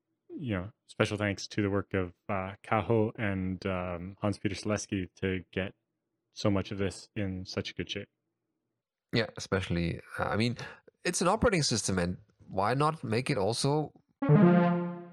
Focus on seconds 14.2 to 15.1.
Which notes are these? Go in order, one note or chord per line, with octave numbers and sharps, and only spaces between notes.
C#4
D3
G#3
F3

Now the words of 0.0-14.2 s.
you know, special thanks to the work of uh, Cajo and um, Hans Petter Selasky to get so much of this in such good shape. Yeah, especially, uh, I mean, it's an operating system, and why not make it also